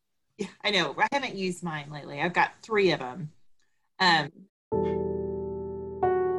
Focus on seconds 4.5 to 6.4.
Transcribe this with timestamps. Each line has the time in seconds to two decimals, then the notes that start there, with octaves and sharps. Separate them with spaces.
4.72 E2 B2 G3 A4
6.03 F#4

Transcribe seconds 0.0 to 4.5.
Yeah, I know. I haven't used mine lately. I've got three of them. Um,